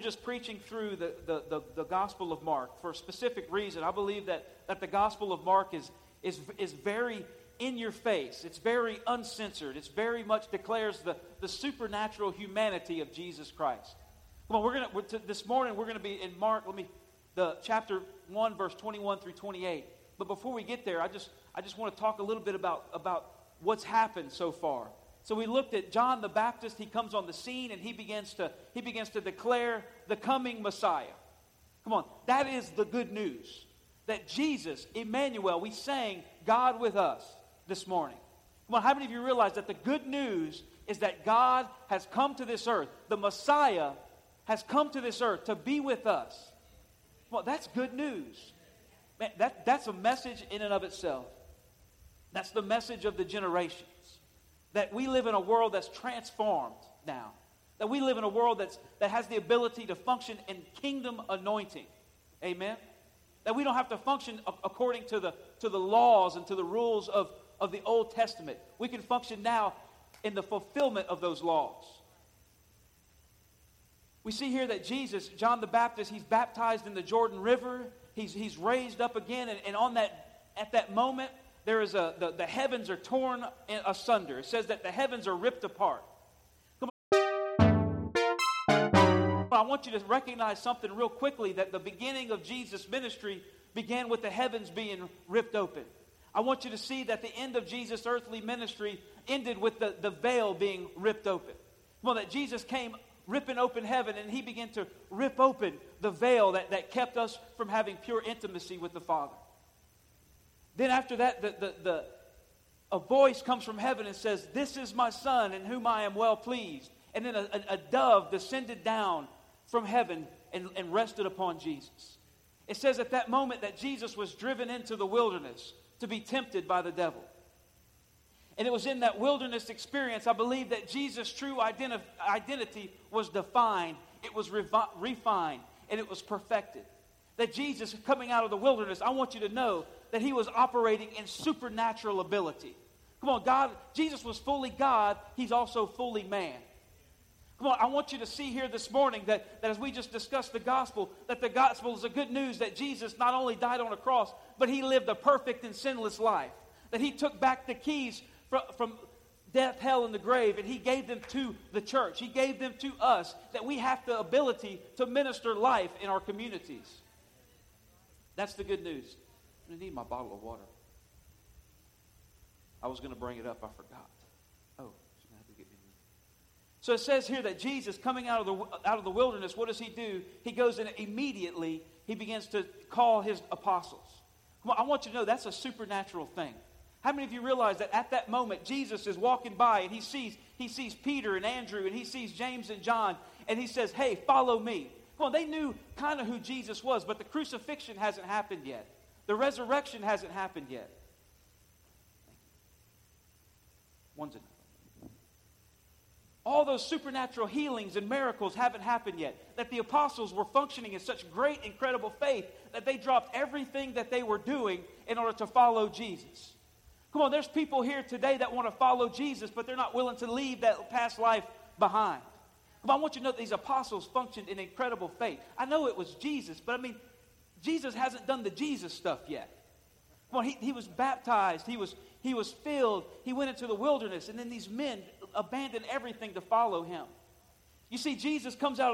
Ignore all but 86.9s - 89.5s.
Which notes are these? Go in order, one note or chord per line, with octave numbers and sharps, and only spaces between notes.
G4 D#5
E2 G2 A3
F4 A#4
C6 E6
D3 G#3 F4 F#5
G2 F#3 D#4 G4 B5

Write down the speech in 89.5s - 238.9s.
on, I want you to recognize something real quickly that the beginning of Jesus' ministry began with the heavens being ripped open. I want you to see that the end of Jesus' earthly ministry ended with the, the veil being ripped open. Well, that Jesus came ripping open heaven and he began to rip open the veil that, that kept us from having pure intimacy with the Father. Then after that, the, the, the, a voice comes from heaven and says, This is my Son in whom I am well pleased. And then a, a, a dove descended down from heaven and, and rested upon Jesus. It says at that moment that Jesus was driven into the wilderness to be tempted by the devil. And it was in that wilderness experience, I believe, that Jesus' true identi- identity was defined, it was revi- refined, and it was perfected. That Jesus, coming out of the wilderness, I want you to know that he was operating in supernatural ability. Come on, God, Jesus was fully God, he's also fully man. Come on, I want you to see here this morning that, that as we just discussed the gospel, that the gospel is the good news that Jesus not only died on a cross, but he lived a perfect and sinless life. That he took back the keys from, from death, hell, and the grave, and he gave them to the church. He gave them to us, that we have the ability to minister life in our communities. That's the good news. I need my bottle of water. I was going to bring it up, I forgot. Oh, so it says here that Jesus, coming out of the out of the wilderness, what does he do? He goes and immediately he begins to call his apostles. I want you to know that's a supernatural thing. How many of you realize that at that moment Jesus is walking by and he sees he sees Peter and Andrew and he sees James and John and he says, "Hey, follow me." Well, they knew kind of who Jesus was, but the crucifixion hasn't happened yet. The resurrection hasn't happened yet. One's enough. All those supernatural healings and miracles haven't happened yet. That the apostles were functioning in such great, incredible faith that they dropped everything that they were doing in order to follow Jesus. Come on, there's people here today that want to follow Jesus, but they're not willing to leave that past life behind. Come on, I want you to know that these apostles functioned in incredible faith. I know it was Jesus, but I mean, Jesus hasn't done the Jesus stuff yet. Come on, he, he was baptized, he was, he was filled, he went into the wilderness, and then these men abandoned everything to follow him. You see, Jesus comes out